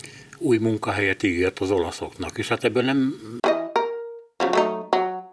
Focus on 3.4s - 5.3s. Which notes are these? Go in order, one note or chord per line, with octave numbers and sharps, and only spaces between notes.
E3 G#4 D#5
A#4
C#3 F3 F#3
F#3 A3 D#4
F#3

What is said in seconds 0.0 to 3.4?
új munkahelyet ígért az olaszoknak, és hát ebből nem